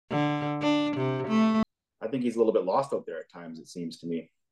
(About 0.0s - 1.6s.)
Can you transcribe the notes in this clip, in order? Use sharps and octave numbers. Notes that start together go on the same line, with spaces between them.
D3
D4
C3
A3